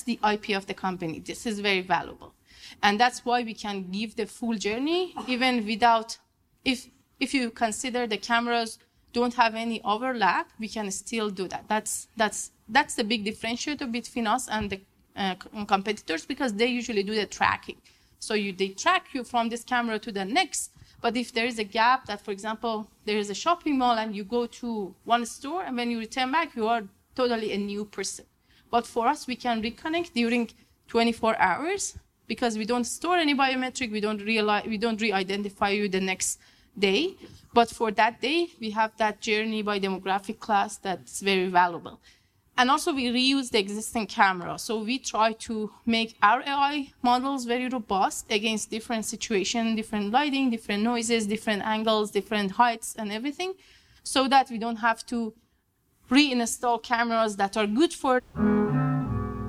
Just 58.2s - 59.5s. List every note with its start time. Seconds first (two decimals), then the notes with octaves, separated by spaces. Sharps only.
58.36 E2 G#3
58.68 D3 C4
59.04 B1 G#2